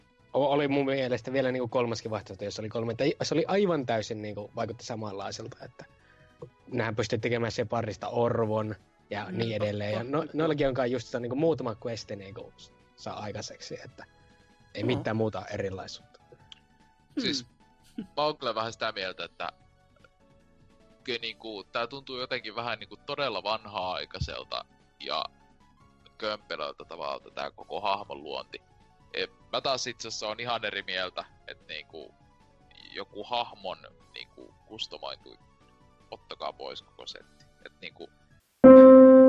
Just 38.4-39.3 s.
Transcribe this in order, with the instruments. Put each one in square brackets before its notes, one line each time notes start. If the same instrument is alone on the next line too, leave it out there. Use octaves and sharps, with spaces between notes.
[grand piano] C4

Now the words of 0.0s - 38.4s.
oli mun mielestä vielä niinku kolmaskin vaihtoehto, jos oli kolme. Että se oli aivan täysin niinku, vaikutti samanlaiselta, että nehän pystyy tekemään se parista Orvon ja mm, niin edelleen. Ja no, noillakin onkaan just se niinku muutama questi niinku saa aikaiseksi, että ei mitään muuta erilaisuutta. Siis mä oon kyllä vähän sitä mieltä, että kyllä niinku, tää tuntuu jotenkin vähän niinku todella vanhaa aikaiselta ja kömpelöltä tavalla tämä koko hahmon luonti. Et mä taas itse asiassa on ihan eri mieltä, että niinku, joku hahmon niinku, kustomointu, ottakaa pois koko setti. Et niinku,